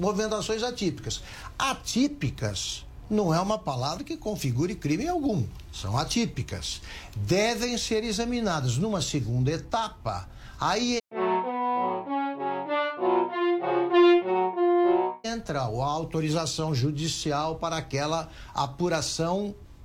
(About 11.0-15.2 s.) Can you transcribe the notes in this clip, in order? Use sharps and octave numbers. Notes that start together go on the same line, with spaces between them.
B2 F#3 A3
B3
A2 F#3
C#4
C#3 F#3 C#4
D4
B2 F#3 F4
F4
C#3 F3 F#4
F4
A2 F#3 F#4
F4
B2 F#3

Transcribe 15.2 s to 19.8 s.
entra a autorização judicial para aquela apuração